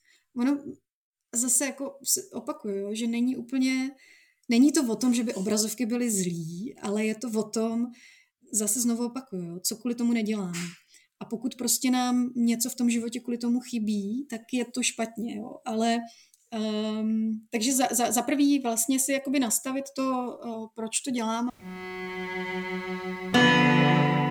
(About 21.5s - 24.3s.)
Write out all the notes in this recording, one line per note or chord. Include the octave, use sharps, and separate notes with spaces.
F#3
D3 F3 B3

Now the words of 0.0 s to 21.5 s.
ono zase jako opakuje, že není úplně, není to o tom, že by obrazovky byly zlí, ale je to o tom, zase znovu opakuju, co kvůli tomu neděláme. A pokud prostě nám něco v tom životě kvůli tomu chybí, tak je to špatně. Jo. Ale um, takže za, za, za prvý vlastně si jakoby nastavit to, uh, proč to dělám,